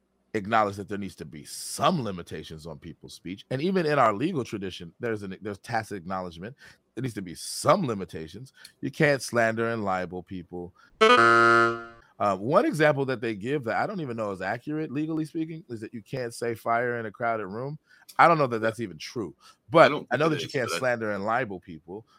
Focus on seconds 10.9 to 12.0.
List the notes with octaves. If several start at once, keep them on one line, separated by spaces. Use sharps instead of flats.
A3
B3
A#2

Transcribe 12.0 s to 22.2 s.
uh, one example that they give that I don't even know is accurate legally speaking is that you can't say fire in a crowded room. I don't know that that's even true, but don't I, know that you can't slander and libel people.